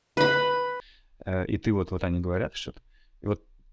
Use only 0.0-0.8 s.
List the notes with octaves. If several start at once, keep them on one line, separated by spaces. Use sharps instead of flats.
B4 B5